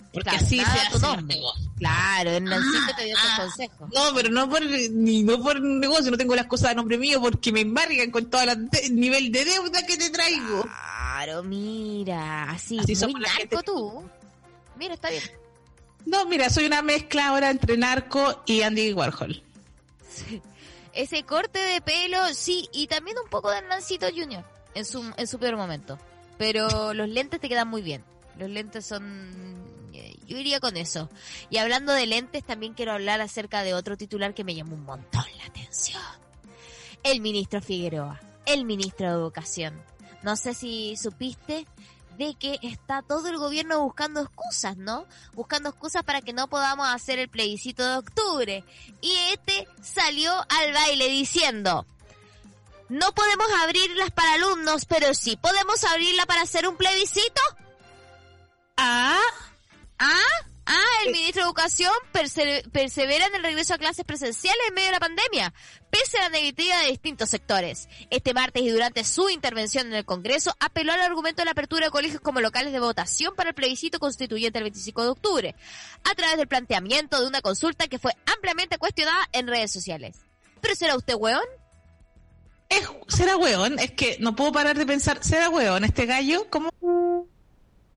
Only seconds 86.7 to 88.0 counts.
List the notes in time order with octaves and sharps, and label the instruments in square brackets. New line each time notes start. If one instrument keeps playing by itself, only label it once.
[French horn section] F4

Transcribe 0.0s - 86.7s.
Porque Claro, así se hace nombre. Claro, en Nancito te dio ah. ese consejo. No, pero no por ni no por negocio, no tengo las cosas a nombre mío porque me embargan con todo el nivel de deuda que te traigo. Claro, mira, así, Así muy narco gente. tú. Mira, está bien. No, mira, soy una mezcla ahora entre narco y Andy Warhol. Ese corte de pelo, sí, y también un poco de Nancito Junior en su, en su peor momento. Pero los lentes te quedan muy bien. Los lentes son... Yo iría con eso. Y hablando de lentes, también quiero hablar acerca de otro titular que me llamó un montón la atención. El ministro Figueroa, el ministro de Educación. No sé si supiste de que está todo el gobierno buscando excusas, ¿no? Buscando excusas para que no podamos hacer el plebiscito de octubre. Y este salió al baile diciendo, no podemos abrirlas para alumnos, pero sí podemos abrirla para hacer un plebiscito. Ah, Ah, ah, el ministro de Educación perse- persevera en el regreso a clases presenciales en medio de la pandemia, pese a la negativa de distintos sectores. Este martes y durante su intervención en el Congreso, apeló al argumento de la apertura de colegios como locales de votación para el plebiscito constituyente el 25 de octubre, a través del planteamiento de una consulta que fue ampliamente cuestionada en redes sociales. ¿Pero será usted weón? es, será weón, es que no puedo parar de pensar, será weón este gallo, ¿cómo